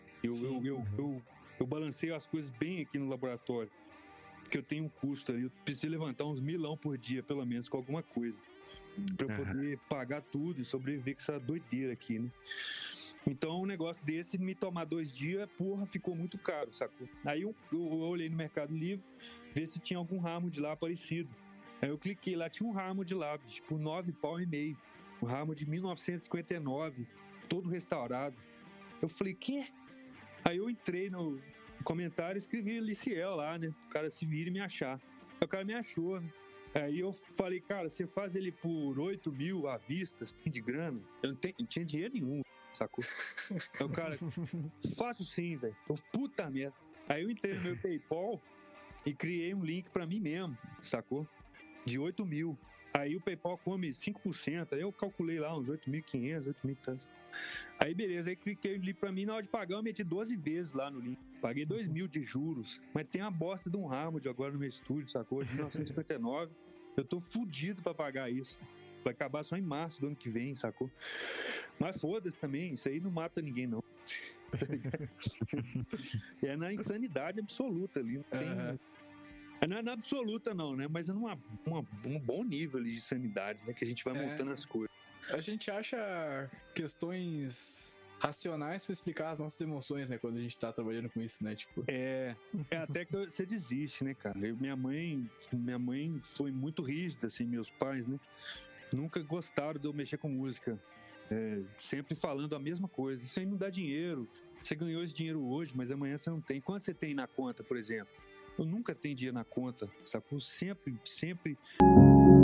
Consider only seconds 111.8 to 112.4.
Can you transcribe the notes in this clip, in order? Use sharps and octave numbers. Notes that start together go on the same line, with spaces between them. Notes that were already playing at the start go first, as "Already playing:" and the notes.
Already playing: C#2 C#3 F#3 G#5
C#2
C#3 F#3